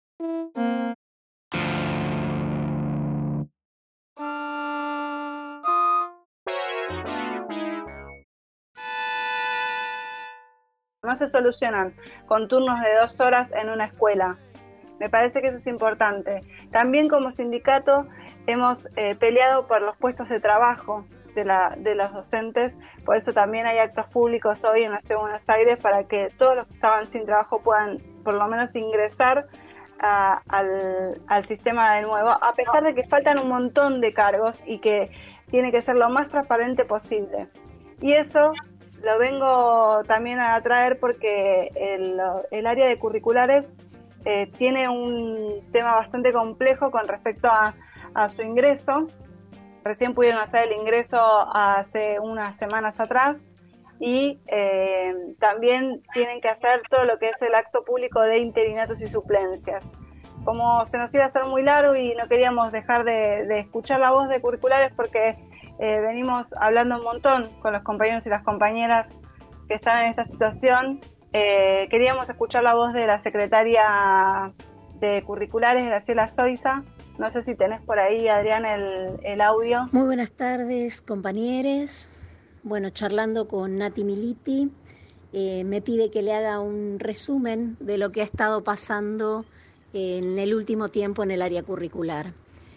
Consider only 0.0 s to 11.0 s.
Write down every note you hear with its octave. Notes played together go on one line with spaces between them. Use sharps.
E4
A#3 C4
D2 F3
D4 F6
F4 D#6
F#4 A#4 C5 C#5 E5 G#5
F2 D#4 F#4
A3 B3 D4 F4 F#4
G#3 D#4 E4
C#2 C#7
B4 A5